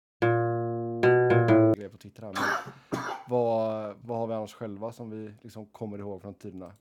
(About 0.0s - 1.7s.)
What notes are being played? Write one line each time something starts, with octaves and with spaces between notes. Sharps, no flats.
A#2
B2
A#2
A2